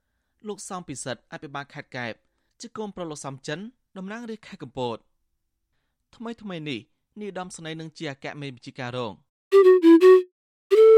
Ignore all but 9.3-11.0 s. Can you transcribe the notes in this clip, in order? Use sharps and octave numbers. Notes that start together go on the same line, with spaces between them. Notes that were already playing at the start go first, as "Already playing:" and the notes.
G4
F#4
E4
F#4
G4
A4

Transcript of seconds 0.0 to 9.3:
លោកសំពិសិដ្ឋអភិបាលខេត្តកែបជាកូនប្រុសលោកសំចិនតំណាងរាជខេត្តកំពតថ្មីថ្មីនេះនាយឧត្តមស្នេហ៍នឹងជាអគ្គមេបញ្ជាការរង